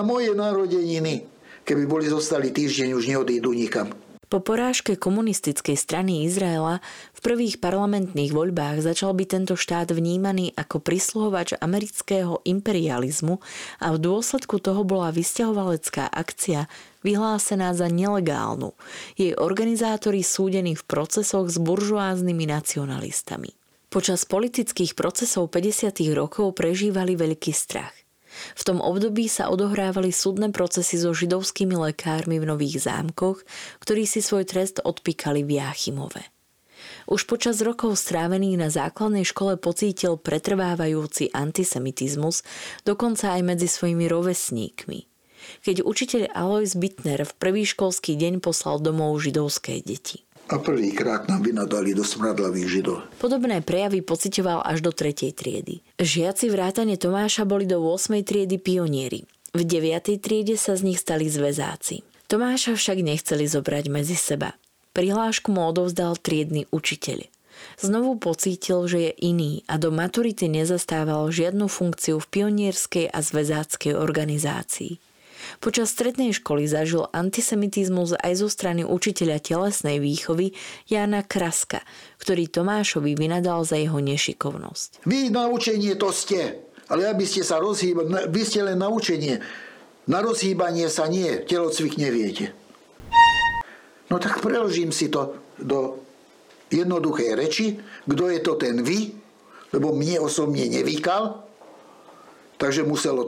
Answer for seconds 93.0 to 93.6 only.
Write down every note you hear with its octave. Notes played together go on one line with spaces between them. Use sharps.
A#5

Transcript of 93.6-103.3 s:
No tak preložím si to do jednoduchej reči, kto je to ten vy, lebo mne osobne nevykal, takže muselo